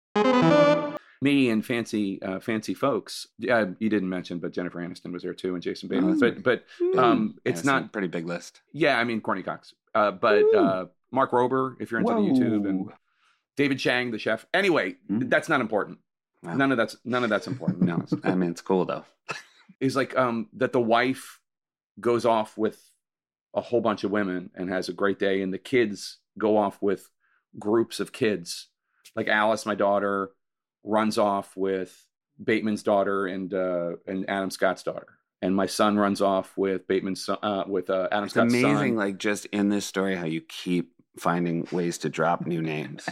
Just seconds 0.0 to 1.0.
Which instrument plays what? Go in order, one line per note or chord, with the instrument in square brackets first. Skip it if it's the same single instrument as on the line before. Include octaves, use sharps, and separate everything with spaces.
[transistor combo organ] G#3
C4
B3
E3
D4